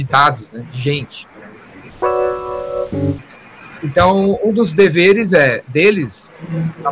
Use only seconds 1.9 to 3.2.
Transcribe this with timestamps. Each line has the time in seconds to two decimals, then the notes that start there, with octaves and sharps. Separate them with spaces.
2.02 F#4 B4 C#5 D5 E6
2.92 G2 D3 G3 C#4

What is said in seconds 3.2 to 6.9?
Então, um dos deveres é deles, na